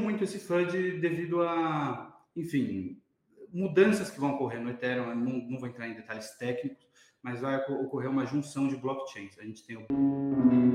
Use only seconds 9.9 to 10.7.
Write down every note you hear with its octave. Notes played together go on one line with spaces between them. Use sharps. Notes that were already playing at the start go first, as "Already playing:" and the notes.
Already playing: C#3
C3
B2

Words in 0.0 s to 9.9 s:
muito esse FUD devido a, enfim, mudanças que vão ocorrer no Ethereum. Não, não vou entrar em detalhes técnicos, mas vai ocorrer uma junção de blockchains. A gente tem o